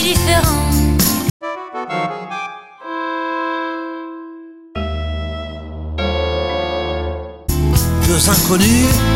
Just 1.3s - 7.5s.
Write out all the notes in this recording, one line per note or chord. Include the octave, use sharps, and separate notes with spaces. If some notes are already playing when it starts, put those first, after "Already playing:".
E4 D5
F#4
B3 F#4 A4
D#3 F3 F#3 F5 C#6 E6
G#4
G5 G#5 D6
E4 C5
D#2 G#3 G4 E5
A2 D3 F3 G3 C#5
D#2 D4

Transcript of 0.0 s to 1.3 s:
différents.